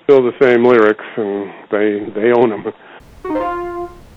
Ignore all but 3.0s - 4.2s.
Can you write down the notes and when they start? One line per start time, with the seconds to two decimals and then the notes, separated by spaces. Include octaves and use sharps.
3.24 F#4
3.30 D#4
3.35 C5
3.40 F4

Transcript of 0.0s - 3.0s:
still the same lyrics, and they they own them.